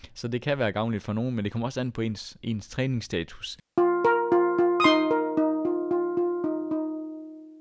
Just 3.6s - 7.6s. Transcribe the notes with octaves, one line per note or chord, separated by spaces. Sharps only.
F4
A#4
F4
F4
D#6
D#4 C6
A#4
D#4
F4
F4
F4
D#4
D#4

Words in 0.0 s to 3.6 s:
Så det kan være gavnligt for nogen, men det kommer også an på ens, ens træningsstatus.